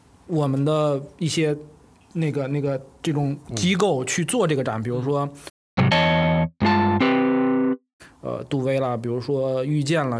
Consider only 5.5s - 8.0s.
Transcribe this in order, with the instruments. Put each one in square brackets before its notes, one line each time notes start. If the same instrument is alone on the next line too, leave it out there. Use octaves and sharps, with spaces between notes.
[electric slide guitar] G#2 C3 F#3 G3
E2 C#5 D#5 A5
G2 G#3 F4 A5
C4 G4 B4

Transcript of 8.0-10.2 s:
呃杜威啦，比如说遇见了。